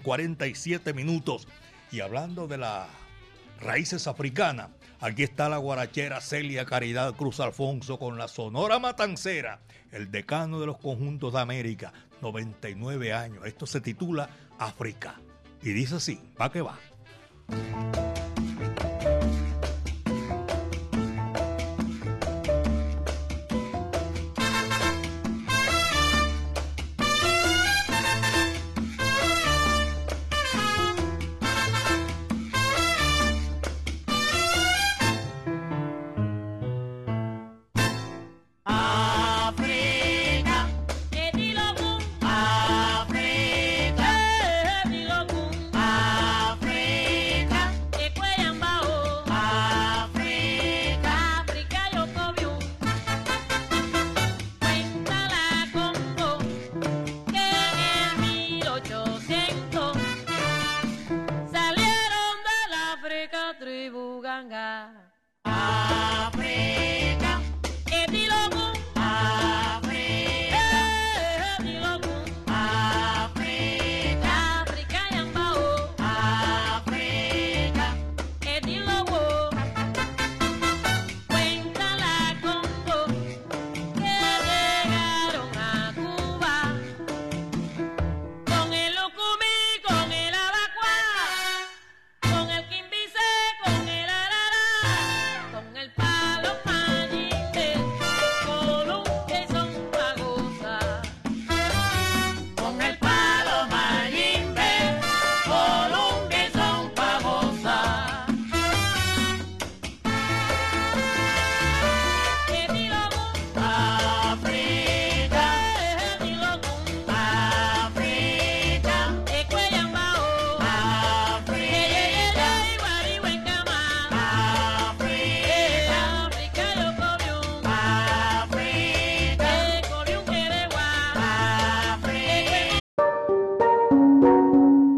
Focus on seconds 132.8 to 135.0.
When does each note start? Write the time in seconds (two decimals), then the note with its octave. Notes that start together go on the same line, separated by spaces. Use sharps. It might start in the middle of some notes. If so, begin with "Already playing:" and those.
132.98 A#4 D5 A#5
133.29 G4
133.60 A#4 D5 A#5
133.91 C#4
134.22 F#4 B4 F#5 A#5
134.53 C#4